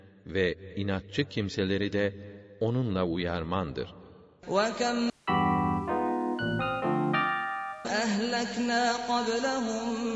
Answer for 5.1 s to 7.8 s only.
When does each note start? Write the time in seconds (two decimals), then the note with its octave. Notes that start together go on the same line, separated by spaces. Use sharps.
5.27 E2 G2 F#4 G4 B5 E6
5.88 G#3 B3 D#4 F4
6.39 A1 A#2 F#6
6.59 C4 D#6 F6
6.82 D3 F3 A3 C4
7.13 D#5 G5 D6 F6 A6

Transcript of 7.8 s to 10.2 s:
أهلكنا قبلهم